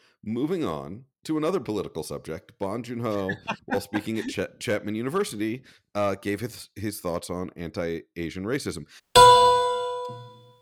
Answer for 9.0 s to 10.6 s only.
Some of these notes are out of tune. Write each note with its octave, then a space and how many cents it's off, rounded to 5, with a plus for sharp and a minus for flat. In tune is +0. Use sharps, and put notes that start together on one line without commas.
B4 +0 F5 +0